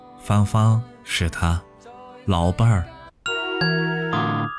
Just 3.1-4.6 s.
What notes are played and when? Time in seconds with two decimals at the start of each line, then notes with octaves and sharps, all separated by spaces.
3.26 E4 F#4 A#4 F6 F7
3.61 E3 G#6
4.13 A2 D3 F4 D6 D#6